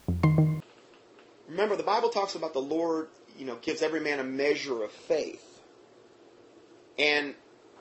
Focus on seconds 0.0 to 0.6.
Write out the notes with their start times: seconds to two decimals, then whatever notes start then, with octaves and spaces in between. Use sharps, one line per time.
0.08 F2
0.23 D#3 C6
0.38 D#3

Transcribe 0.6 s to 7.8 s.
Remember, the Bible talks about the Lord, you know, gives every man a measure of faith. And